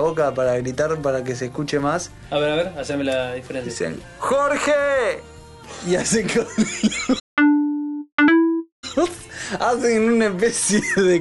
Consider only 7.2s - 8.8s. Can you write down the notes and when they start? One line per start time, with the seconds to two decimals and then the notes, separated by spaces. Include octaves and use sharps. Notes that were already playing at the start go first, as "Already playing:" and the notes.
7.38 D4
8.18 D4
8.28 E4